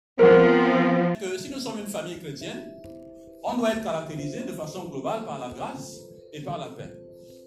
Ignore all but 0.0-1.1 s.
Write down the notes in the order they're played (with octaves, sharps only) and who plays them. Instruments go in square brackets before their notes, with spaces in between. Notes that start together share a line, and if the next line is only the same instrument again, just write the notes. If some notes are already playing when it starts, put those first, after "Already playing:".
[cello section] F3 [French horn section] B3 C4 [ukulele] A#4 [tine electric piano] C5 F#5